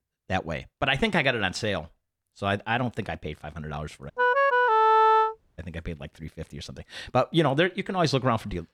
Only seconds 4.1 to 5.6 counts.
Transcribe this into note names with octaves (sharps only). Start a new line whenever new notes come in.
B4
C#5
B4
A4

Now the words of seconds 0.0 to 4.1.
that way. But I think I got it on sale. So I, I don't think I paid five hundred dollars for it.